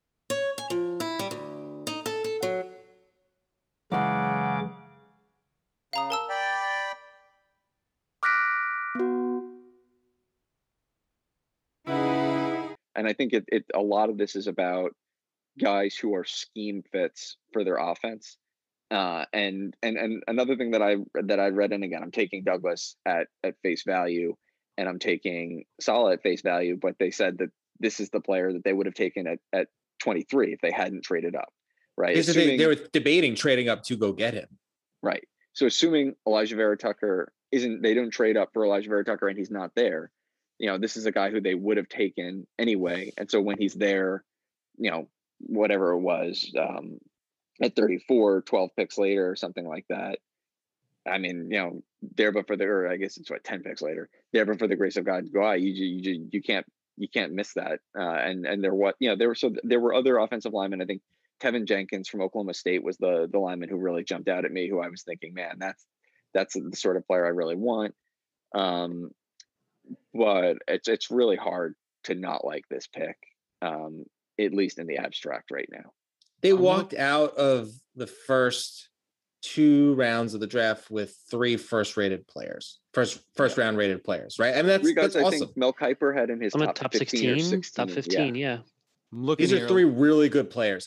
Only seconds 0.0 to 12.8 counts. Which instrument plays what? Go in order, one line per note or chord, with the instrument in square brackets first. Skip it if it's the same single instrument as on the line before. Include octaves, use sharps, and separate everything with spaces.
[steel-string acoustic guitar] C#5
G#5
F3
E4
G3
D2
D#4
A4
A4
F#3
[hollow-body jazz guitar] F#2 E3 G#3 [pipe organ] C#3 D6 [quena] F#5
[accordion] C#3 [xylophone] F5 A#5 D#6
[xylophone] A#4 A5 E6
[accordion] D5 G5 B5
[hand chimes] D6 F6 F#6 A#6 B6 D7
B3 F#4
[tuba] C#3 [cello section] D#4 G#4 [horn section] E4 [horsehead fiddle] B4 F#5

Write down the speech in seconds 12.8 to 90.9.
And I think it, it a lot of this is about guys who are scheme fits for their offense. Uh, and and and another thing that I that I read, and again, I'm taking Douglas at at face value, and I'm taking Saleh at face value, but they said that this is the player that they would have taken at, at 23 if they hadn't traded up, right? Assuming, they, were debating trading up to go get him. Right. So assuming Alijah Vera-Tucker isn't, they don't trade up for Alijah Vera-Tucker and he's not there, you know, this is a guy who they would have taken anyway. And so when he's there, you know, whatever it was, um, at 34, 12 picks later or something like that. I mean, you know, there but for the, or I guess it's what 10 picks later, there but for the grace of God, go out. You, you, you, you can't, you can't miss that. Uh, and, and there, what, you know, there were, so there were other offensive linemen. I think Teven Jenkins from Oklahoma State was the, the lineman who really jumped out at me, who I was thinking, man, that's, that's the sort of player I really want. Um, but it's, it's really hard to not like this pick. Um, at least in the abstract right now. They walked out of the first two rounds of the draft with three first rated players, first first round rated players, right? I mean that's, three guys that's I awesome. think Mel Kiper had in his top, top 16, 16 top 15, yeah. yeah. These are three really good players.